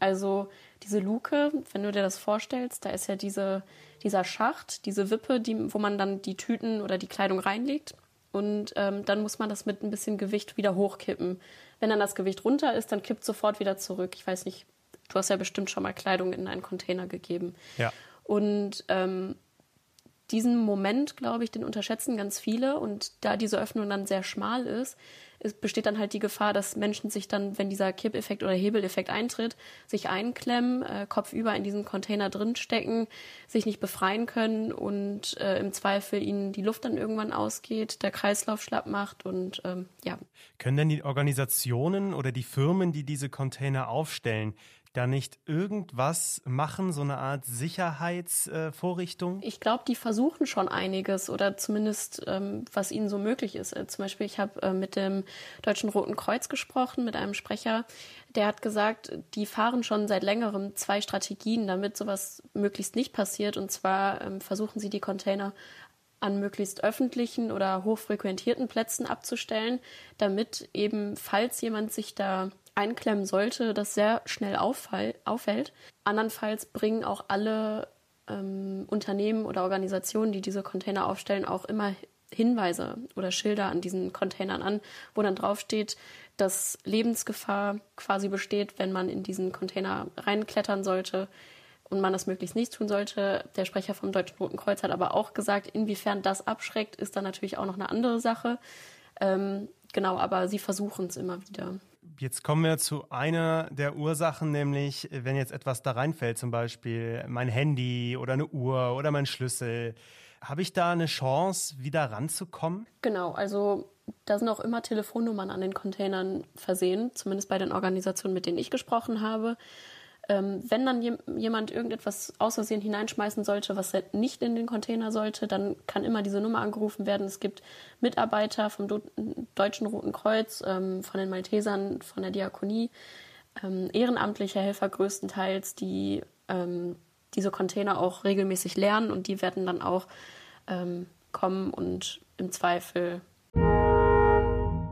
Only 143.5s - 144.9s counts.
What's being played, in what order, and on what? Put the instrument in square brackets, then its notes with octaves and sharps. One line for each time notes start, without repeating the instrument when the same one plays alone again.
[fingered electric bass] G#1 E2 [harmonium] G#3 A#4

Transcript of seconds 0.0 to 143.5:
Also diese Luke, wenn du dir das vorstellst, da ist ja diese, dieser Schacht, diese Wippe, die, wo man dann die Tüten oder die Kleidung reinlegt. Und ähm, dann muss man das mit ein bisschen Gewicht wieder hochkippen. Wenn dann das Gewicht runter ist, dann kippt sofort wieder zurück. Ich weiß nicht, du hast ja bestimmt schon mal Kleidung in einen Container gegeben. Ja. Und ähm, diesen Moment, glaube ich, den unterschätzen ganz viele. Und da diese Öffnung dann sehr schmal ist, es besteht dann halt die Gefahr, dass Menschen sich dann, wenn dieser Kippeffekt oder Hebeleffekt eintritt, sich einklemmen, äh, kopfüber in diesen Container drinstecken, sich nicht befreien können und äh, im Zweifel ihnen die Luft dann irgendwann ausgeht, der Kreislauf schlapp macht und ähm, ja. Können denn die Organisationen oder die Firmen, die diese Container aufstellen, da nicht irgendwas machen, so eine Art Sicherheitsvorrichtung? Ich glaube, die versuchen schon einiges oder zumindest, ähm, was ihnen so möglich ist. Äh, zum Beispiel, ich habe äh, mit dem Deutschen Roten Kreuz gesprochen, mit einem Sprecher, der hat gesagt, die fahren schon seit längerem zwei Strategien, damit sowas möglichst nicht passiert. Und zwar ähm, versuchen sie die Container an möglichst öffentlichen oder hochfrequentierten Plätzen abzustellen, damit eben, falls jemand sich da einklemmen sollte, das sehr schnell auffall, auffällt. Andernfalls bringen auch alle ähm, Unternehmen oder Organisationen, die diese Container aufstellen, auch immer Hinweise oder Schilder an diesen Containern an, wo dann draufsteht, dass Lebensgefahr quasi besteht, wenn man in diesen Container reinklettern sollte und man das möglichst nicht tun sollte. Der Sprecher vom Deutschen Roten Kreuz hat aber auch gesagt, inwiefern das abschreckt, ist dann natürlich auch noch eine andere Sache. Ähm, genau, aber sie versuchen es immer wieder. Jetzt kommen wir zu einer der Ursachen, nämlich wenn jetzt etwas da reinfällt, zum Beispiel mein Handy oder eine Uhr oder mein Schlüssel. Habe ich da eine Chance, wieder ranzukommen? Genau, also da sind auch immer Telefonnummern an den Containern versehen, zumindest bei den Organisationen, mit denen ich gesprochen habe. Ähm, wenn dann jemand irgendetwas aus Versehen hineinschmeißen sollte, was halt nicht in den Container sollte, dann kann immer diese Nummer angerufen werden. Es gibt Mitarbeiter vom Do Deutschen Roten Kreuz, ähm, von den Maltesern, von der Diakonie, ähm, ehrenamtliche Helfer größtenteils, die ähm, diese Container auch regelmäßig lernen und die werden dann auch ähm, kommen und im Zweifel